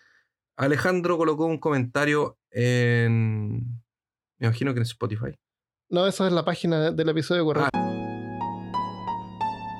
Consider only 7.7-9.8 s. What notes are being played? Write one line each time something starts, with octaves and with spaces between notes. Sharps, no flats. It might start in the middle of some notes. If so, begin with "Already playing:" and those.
A2 F#3 B3 G#5
A#5
B5
A#5
A5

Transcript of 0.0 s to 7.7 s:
Alejandro colocó un comentario en. Me imagino que en Spotify. No, eso es la página de- del episodio correcto.